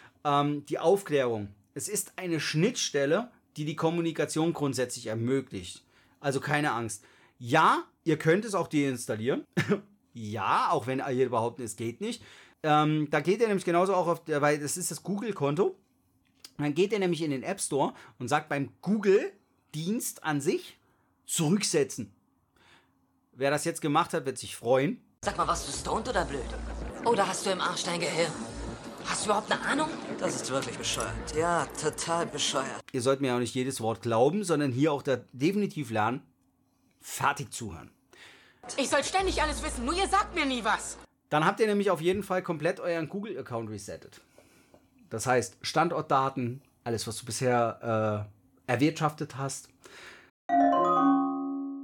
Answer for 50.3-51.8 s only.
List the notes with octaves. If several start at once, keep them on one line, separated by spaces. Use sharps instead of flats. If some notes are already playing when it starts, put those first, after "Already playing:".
C#4 F5
D#5
F4 A#4 C#5 C6
D#6
C#4 C#6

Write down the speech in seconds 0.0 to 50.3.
ähm, die Aufklärung. Es ist eine Schnittstelle, die die Kommunikation grundsätzlich ermöglicht. Also keine Angst. Ja, ihr könnt es auch deinstallieren. ja, auch wenn ihr behaupten, es geht nicht. Ähm, da geht ihr nämlich genauso auch auf, weil das ist das Google-Konto. Dann geht ihr nämlich in den App Store und sagt beim Google-Dienst an sich zurücksetzen. Wer das jetzt gemacht hat, wird sich freuen. Sag mal, warst du stoned oder blöd? Oder hast du im Arsch dein Gehirn? Hast du überhaupt eine Ahnung? Das ist wirklich bescheuert. Ja, total bescheuert. Ihr sollt mir auch nicht jedes Wort glauben, sondern hier auch da definitiv lernen, fertig zuhören. Ich soll ständig alles wissen, nur ihr sagt mir nie was. Dann habt ihr nämlich auf jeden Fall komplett euren Google-Account resettet. Das heißt, Standortdaten, alles, was du bisher äh, erwirtschaftet hast.